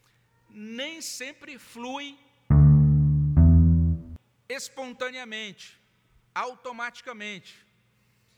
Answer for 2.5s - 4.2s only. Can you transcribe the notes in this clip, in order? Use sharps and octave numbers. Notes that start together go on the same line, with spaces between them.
D2
E2